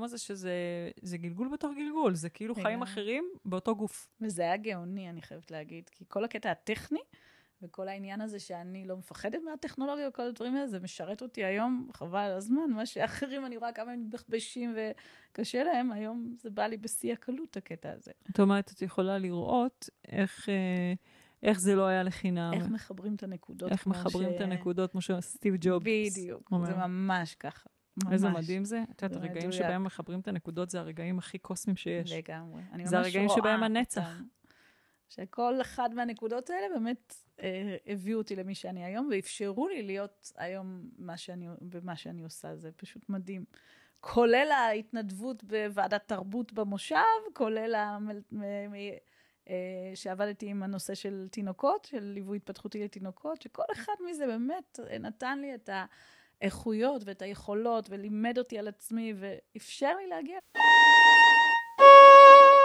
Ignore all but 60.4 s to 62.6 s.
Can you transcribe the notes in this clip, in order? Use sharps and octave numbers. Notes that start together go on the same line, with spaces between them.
A#5
C#5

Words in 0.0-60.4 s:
הזה שזה זה גלגול בתוך גלגול, זה כאילו חיים. אחרים באותו גוף. וזה היה גאוני, אני חייבת להגיד, כי כל הקטע הטכני, וכל העניין הזה שאני לא מפחדת מהטכנולוגיה וכל הדברים האלה, זה משרת אותי היום, חבל על הזמן, מה שאחרים, אני רואה כמה הם מתבחבשים וקשה להם, היום זה בא לי בשיא הקלות, הקטע הזה. זאת אומרת, את יכולה לראות איך, אה, איך זה לא היה לחינם, איך מחברים את הנקודות. איך מחברים ש- את הנקודות, כמו שסטיב ג'ובס בדיוק, אומר. זה ממש ככה. ממש. איזה מדהים זה. את יודעת, הרגעים. שבהם מחברים את הנקודות זה הרגעים הכי קוסמיים שיש. לגמרי. זה הרגעים שבהם הנצח. שכל אחד מהנקודות האלה באמת אה, הביאו אותי למי שאני היום, ואפשרו לי להיות היום מה שאני, במה שאני עושה, זה פשוט מדהים. כולל ההתנדבות בוועדת תרבות במושב, כולל. מ... אה, שעבדתי עם הנושא של תינוקות, של ליווי התפתחותי לתינוקות, שכל אחד מזה באמת נתן לי את האיכויות ואת היכולות, ולימד אותי על עצמי, ואפשר לי להגיע